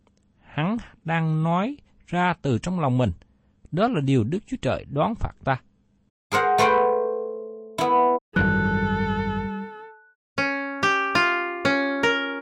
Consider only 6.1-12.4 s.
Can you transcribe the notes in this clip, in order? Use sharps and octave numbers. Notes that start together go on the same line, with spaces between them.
G#4 A#4 C5 F#5
A3 B4 C5 F#5 G5
B3 E4
G#1 F#2 E3 G3 A4 F#6
C#4
G4
F4
C#4
A#4